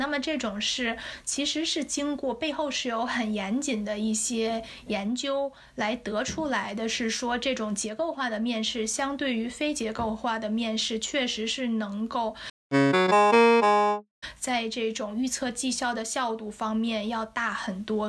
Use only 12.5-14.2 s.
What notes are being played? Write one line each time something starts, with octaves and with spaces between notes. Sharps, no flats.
C#3
F#3
F#3
G#3
A#3
G#3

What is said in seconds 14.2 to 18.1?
在这种预测绩效的效度方面要大很多。